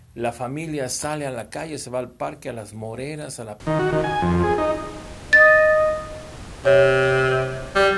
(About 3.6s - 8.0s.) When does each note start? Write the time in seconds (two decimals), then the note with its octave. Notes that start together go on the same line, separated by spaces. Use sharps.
3.67 D#3
3.79 F#4
3.92 D#3
4.04 G#5
4.22 F2
4.44 G#4
4.58 D#4
5.33 D#5 A6
6.65 C3 C#5
7.75 G3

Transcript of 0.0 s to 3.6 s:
la familia sale a la calle, se va al parque, a las moreras, a la